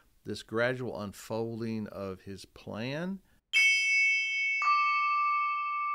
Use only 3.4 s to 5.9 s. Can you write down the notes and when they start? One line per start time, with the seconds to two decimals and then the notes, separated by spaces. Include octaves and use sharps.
3.53 C#7 E7 G7
4.62 D6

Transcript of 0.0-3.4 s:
this gradual unfolding of his plan.